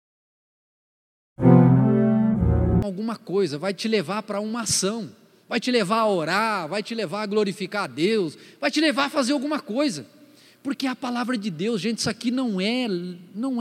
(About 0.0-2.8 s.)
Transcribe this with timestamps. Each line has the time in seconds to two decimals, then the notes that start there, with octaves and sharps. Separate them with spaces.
1.41 C3 F3 B3
1.78 G3 A3
2.38 A1 D#2 F3 F#3